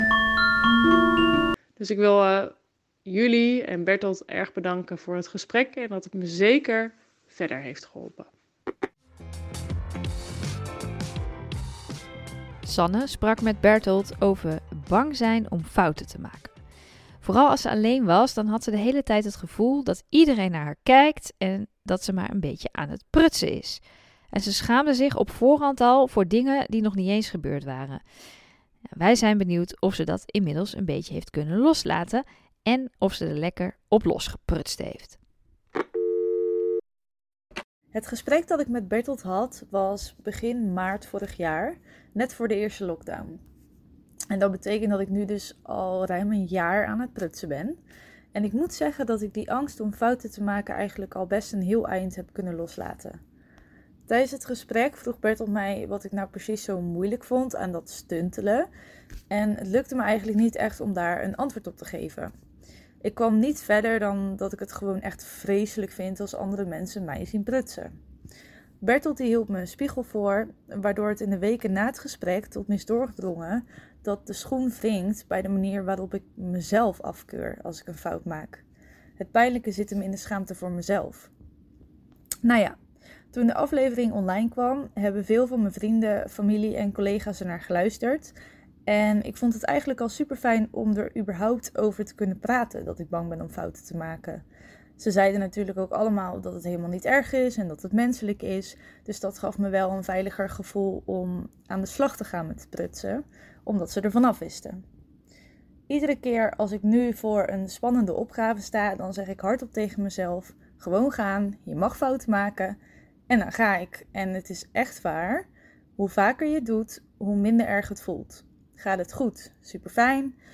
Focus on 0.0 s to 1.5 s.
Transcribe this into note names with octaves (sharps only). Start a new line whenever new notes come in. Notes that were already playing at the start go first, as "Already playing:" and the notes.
Already playing: A3 A6
C#6
F6
A#3 C#6
E4
F4 C#6
E4 F7
D4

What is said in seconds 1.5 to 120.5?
Dus ik wil uh, jullie en Bertolt erg bedanken voor het gesprek en dat het me zeker verder heeft geholpen. Sanne sprak met Bertolt over bang zijn om fouten te maken. Vooral als ze alleen was, dan had ze de hele tijd het gevoel dat iedereen naar haar kijkt en dat ze maar een beetje aan het prutsen is. En ze schaamde zich op voorhand al voor dingen die nog niet eens gebeurd waren. Wij zijn benieuwd of ze dat inmiddels een beetje heeft kunnen loslaten en of ze er lekker op losgeprutst heeft. Het gesprek dat ik met Bertolt had was begin maart vorig jaar, net voor de eerste lockdown. En dat betekent dat ik nu dus al ruim een jaar aan het prutsen ben. En ik moet zeggen dat ik die angst om fouten te maken eigenlijk al best een heel eind heb kunnen loslaten. Tijdens het gesprek vroeg Bertolt mij wat ik nou precies zo moeilijk vond aan dat stuntelen. En het lukte me eigenlijk niet echt om daar een antwoord op te geven. Ik kwam niet verder dan dat ik het gewoon echt vreselijk vind als andere mensen mij zien prutsen. Bertolt die hield me een spiegel voor, waardoor het in de weken na het gesprek tot is doorgedrongen dat de schoen wringt bij de manier waarop ik mezelf afkeur als ik een fout maak. Het pijnlijke zit hem in de schaamte voor mezelf. Nou ja, toen de aflevering online kwam, hebben veel van mijn vrienden, familie en collega's er naar geluisterd. En ik vond het eigenlijk al super fijn om er überhaupt over te kunnen praten dat ik bang ben om fouten te maken. Ze zeiden natuurlijk ook allemaal dat het helemaal niet erg is en dat het menselijk is. Dus dat gaf me wel een veiliger gevoel om aan de slag te gaan met prutsen, omdat ze er vanaf wisten. Iedere keer als ik nu voor een spannende opgave sta, dan zeg ik hardop tegen mezelf: gewoon gaan, je mag fouten maken. En dan ga ik. En het is echt waar. Hoe vaker je het doet, hoe minder erg het voelt. Gaat het goed? Super fijn.